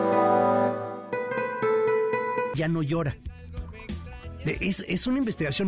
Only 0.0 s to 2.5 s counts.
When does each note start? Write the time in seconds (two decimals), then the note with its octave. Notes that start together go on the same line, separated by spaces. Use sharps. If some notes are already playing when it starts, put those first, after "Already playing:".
Already playing: A2 G3 B3
0.12 B4
1.13 B4
1.31 C5
1.37 B4
1.62 A4
1.87 B4
2.13 B4
2.37 B4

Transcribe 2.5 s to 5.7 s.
ya no llora. Es, es, una investigación